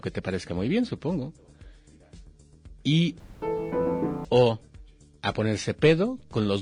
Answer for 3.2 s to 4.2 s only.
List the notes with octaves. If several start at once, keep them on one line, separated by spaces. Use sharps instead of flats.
E3 A4
E3
F2 B4
F2
D3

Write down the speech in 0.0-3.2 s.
que te parezca muy bien, supongo. y